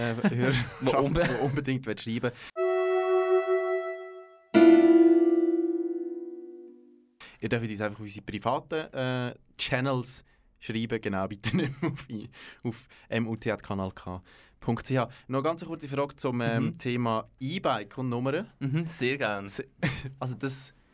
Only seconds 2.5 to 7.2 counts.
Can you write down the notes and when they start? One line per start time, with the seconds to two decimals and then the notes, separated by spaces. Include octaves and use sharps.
2.57 F#4 E5
4.54 B3 D4 E4 F4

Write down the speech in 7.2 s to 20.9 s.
Ihr dürft uns einfach auf unsere privaten äh, Channels schreiben. Genau, bitte nicht mehr auf, auf mut.kanalk.ch. Noch eine ganz kurze Frage zum ähm, Mhm. Thema E-Bike und Nummern. Mhm, sehr gerne. Also das